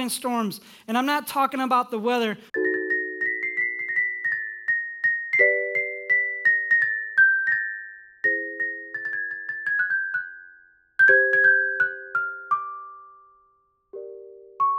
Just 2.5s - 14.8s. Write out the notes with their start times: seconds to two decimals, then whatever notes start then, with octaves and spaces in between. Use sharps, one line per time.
2.54 D#4 F#4 A4 C5 A6
2.65 A#6
2.74 A6
2.90 A#6
3.21 A#6
3.26 B6
3.43 C7
3.57 B6
3.61 C7
3.79 C7
3.89 A#6
3.96 B6
4.25 A#6
4.32 A6
4.68 A#6
5.04 A#6
5.33 C7
5.39 G4 B4 D5 B6
5.75 C7
6.10 B6
6.45 A#6
6.71 A#6
6.82 A6
7.18 G6
7.47 A#6
7.52 A6
8.24 E4 G#4 C5 A#6
8.60 A#6
8.94 A6
9.05 A6
9.13 G#6
9.31 A6
9.49 A6
9.67 G#6
9.79 F#6
9.90 G6
10.14 F#6
10.99 G6
11.08 G4 C5 G#6
11.33 G#6
11.44 G6
11.80 F#6
12.15 F6
12.51 D6
13.93 G4 A#4 D5
14.60 C#6